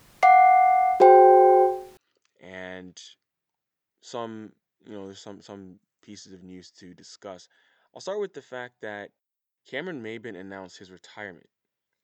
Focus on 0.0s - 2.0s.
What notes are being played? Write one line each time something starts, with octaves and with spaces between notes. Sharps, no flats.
F5 F#5 D6 C7
F#4 G#4 C5 G5